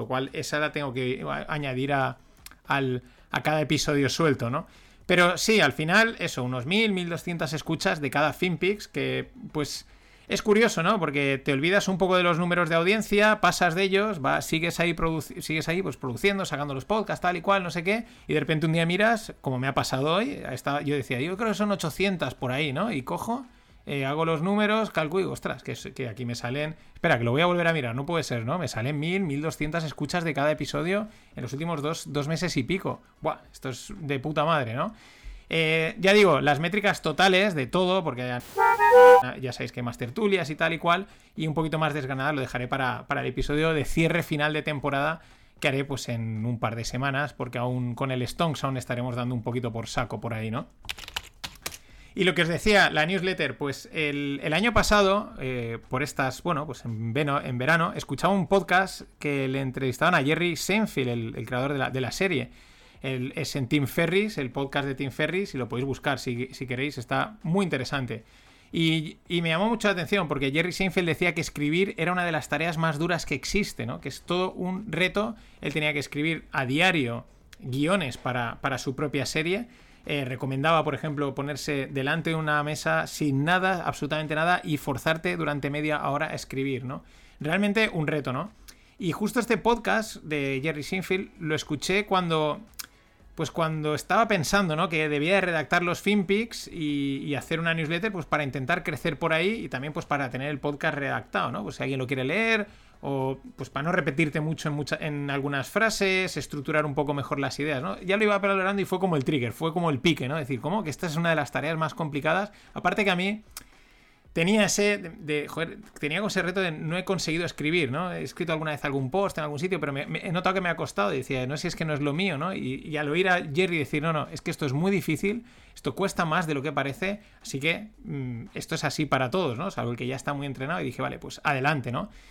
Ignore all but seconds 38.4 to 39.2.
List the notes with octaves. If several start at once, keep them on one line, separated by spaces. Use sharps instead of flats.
G4 A4 A#4
G#4 G#5 A#5
B4 G5 B5